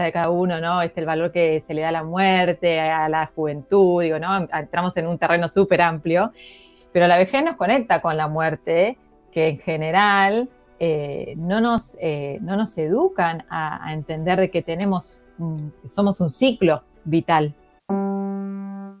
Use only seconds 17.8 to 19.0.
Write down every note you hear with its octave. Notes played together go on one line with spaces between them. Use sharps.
G3